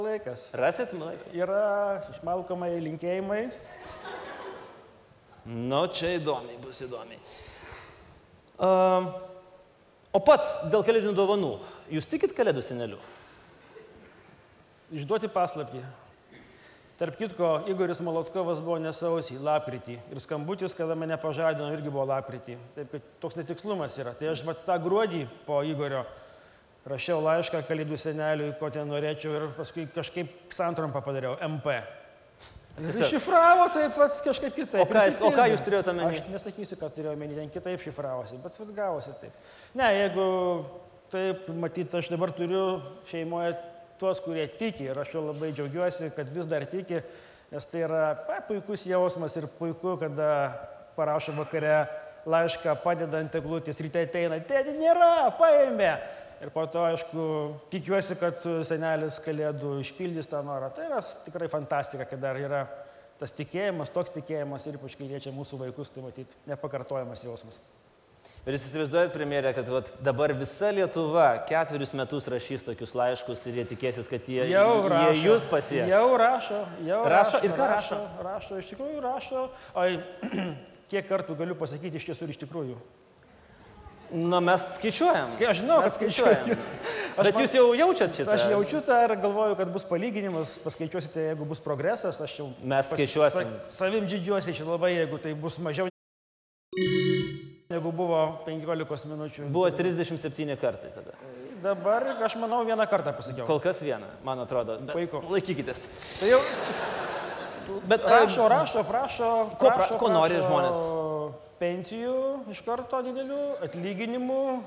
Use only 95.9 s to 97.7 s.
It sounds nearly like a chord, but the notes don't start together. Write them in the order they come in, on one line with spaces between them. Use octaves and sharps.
F#4 F#3 E4 C#3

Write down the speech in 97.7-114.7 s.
negu buvo 15 minučių. Buvo 37 kartai tada. Dabar aš manau vieną kartą pasakiau. Kol kas vieną, man atrodo. Puiku. Laikykitės. Tai jau Bet rašo, rašo, prašo. Ko pra- prašo, ko nori prašo žmonės? Pensijų iš karto didelių, atlyginimų,